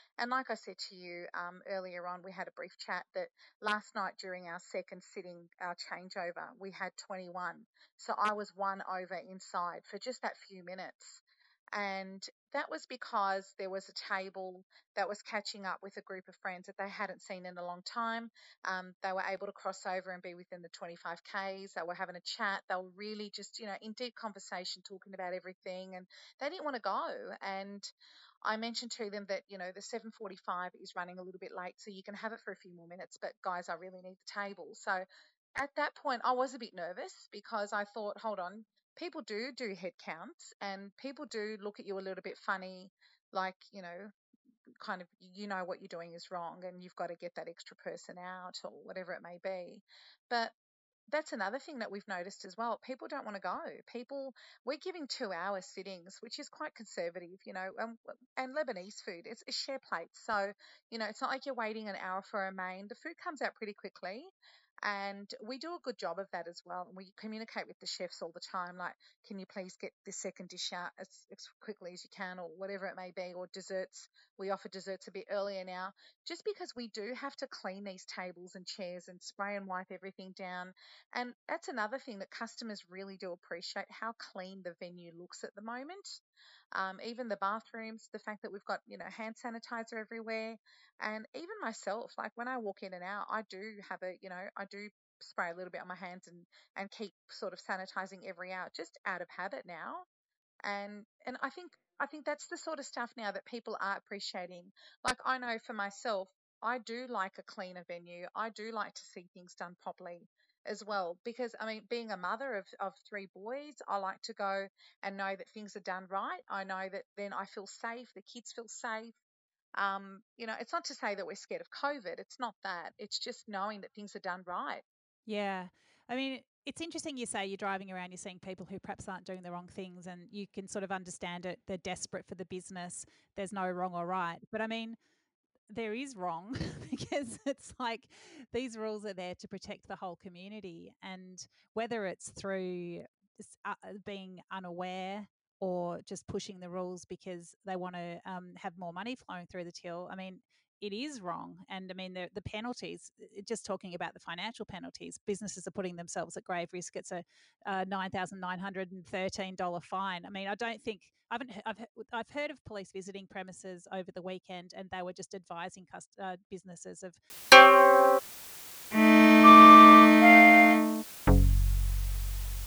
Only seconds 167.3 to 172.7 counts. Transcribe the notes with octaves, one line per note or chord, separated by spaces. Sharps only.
C4 C#4 G4
A3 D#4
D6
F5
F#1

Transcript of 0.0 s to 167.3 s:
and like I said to you um, earlier on, we had a brief chat that last night during our second sitting, our changeover, we had 21. So I was one over inside for just that few minutes. And that was because there was a table that was catching up with a group of friends that they hadn't seen in a long time. Um, they were able to cross over and be within the 25Ks. They were having a chat. They were really just, you know, in deep conversation, talking about everything. And they didn't want to go. And I mentioned to them that, you know, the 745 is running a little bit late, so you can have it for a few more minutes. But guys, I really need the table. So at that point, I was a bit nervous because I thought, hold on, people do do head counts and people do look at you a little bit funny, like, you know, kind of you know what you're doing is wrong and you've got to get that extra person out or whatever it may be. But that's another thing that we've noticed as well. People don't want to go. People, we're giving two hour sittings, which is quite conservative, you know, um, and Lebanese food, it's, it's share plates. So, you know, it's not like you're waiting an hour for a main. The food comes out pretty quickly. And we do a good job of that as well. And we communicate with the chefs all the time, like, can you please get this second dish out as, as quickly as you can, or whatever it may be, or desserts. We offer desserts a bit earlier now, just because we do have to clean these tables and chairs and spray and wipe everything down. And that's another thing that customers really do appreciate how clean the venue looks at the moment. Um, even the bathrooms, the fact that we've got, you know, hand sanitizer everywhere. And even myself, like when I walk in and out, I do have a, you know, I do spray a little bit on my hands and, and keep sort of sanitizing every hour, just out of habit now. And, and I think, I think that's the sort of stuff now that people are appreciating. Like I know for myself, I do like a cleaner venue. I do like to see things done properly as well because I mean being a mother of, of three boys I like to go and know that things are done right I know that then I feel safe the kids feel safe um, you know it's not to say that we're scared of COVID it's not that it's just knowing that things are done right yeah I mean it's interesting you say you're driving around, you're seeing people who perhaps aren't doing the wrong things, and you can sort of understand it. They're desperate for the business. There's no wrong or right. But I mean, there is wrong because it's like these rules are there to protect the whole community and whether it's through uh, being unaware or just pushing the rules because they want to um, have more money flowing through the till i mean it is wrong. And I mean, the, the penalties, just talking about the financial penalties, businesses are putting themselves at grave risk. It's a, a $9,913 fine. I mean, I don't think, I haven't, I've, I've heard of police visiting premises over the weekend and they were just advising cust- uh, businesses of,